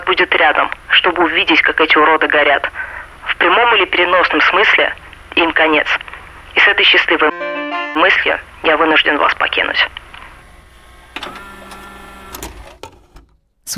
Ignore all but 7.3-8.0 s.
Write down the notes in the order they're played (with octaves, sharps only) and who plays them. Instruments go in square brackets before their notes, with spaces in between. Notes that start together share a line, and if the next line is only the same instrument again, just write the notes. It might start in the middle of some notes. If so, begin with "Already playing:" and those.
Already playing: [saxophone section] F3
D4
D4
D4 F4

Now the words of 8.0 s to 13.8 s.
мыслью я вынужден вас покинуть. С